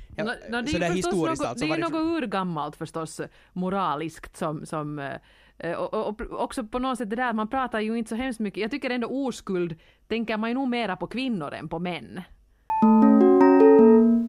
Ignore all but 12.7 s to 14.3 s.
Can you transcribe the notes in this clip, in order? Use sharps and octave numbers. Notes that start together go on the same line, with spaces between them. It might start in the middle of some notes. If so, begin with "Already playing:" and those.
Already playing: A5
A3
C#4
F#4
C#4 A#5
A4
A#3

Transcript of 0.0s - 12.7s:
Ja, Nå- nå, det är historiskt något, alltså. Det är något urgammalt förstås, moraliskt som... som eh, och, och, och också på något sätt det där, man pratar ju inte så hemskt mycket. Jag tycker ändå oskuld tänker man ju nog mera på kvinnor än på män.